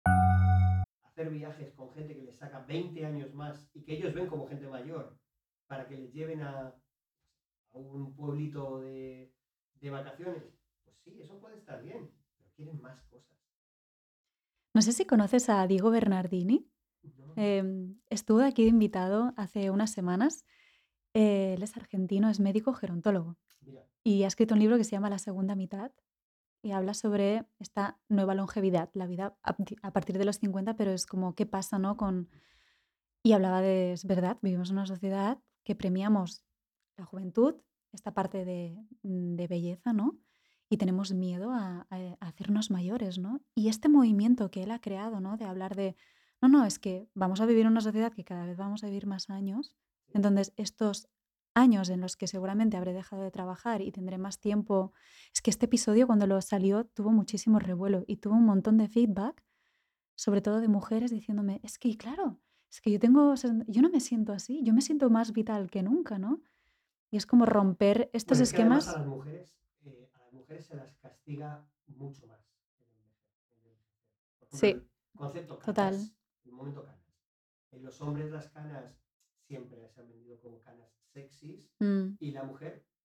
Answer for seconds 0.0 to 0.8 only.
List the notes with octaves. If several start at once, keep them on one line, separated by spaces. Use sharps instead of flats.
F#2 F#5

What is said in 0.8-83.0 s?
a hacer viajes con gente que les saca 20 años más y que ellos ven como gente mayor para que les lleven a, a un pueblito de, de vacaciones. Pues sí, eso puede estar bien, pero quieren más cosas. No sé si conoces a Diego Bernardini. No, Em, estuvo aquí de invitado hace unas semanas. Eh, él es argentino, es médico gerontólogo mira, y ha escrito un libro que se llama La segunda mitad y habla sobre esta nueva longevidad, la vida a partir de los 50, pero es como qué pasa, ¿no? Con... Y hablaba de, es verdad, vivimos en una sociedad que premiamos la juventud, esta parte de, de belleza, ¿no? Y tenemos miedo a, a- a hacernos mayores, ¿no? Y este movimiento que él ha creado, ¿no? De hablar de, no, no, es que vamos a vivir en una sociedad que cada vez vamos a vivir más años, entonces estos años en los que seguramente habré dejado de trabajar y tendré más tiempo. Es que este episodio cuando lo salió tuvo muchísimo revuelo y tuvo un montón de feedback, sobre todo de mujeres diciéndome, es que claro, es que yo tengo, yo no me siento así, yo me siento más vital que nunca, ¿no? Y es como romper estos Bueno, es que además esquemas. a las mujeres, eh, a las mujeres se las castiga mucho más ejemplo, Sí, concepto canas, total. el momento canas. En los hombres las canas siempre se han vendido como canas sexys Mm, y la mujer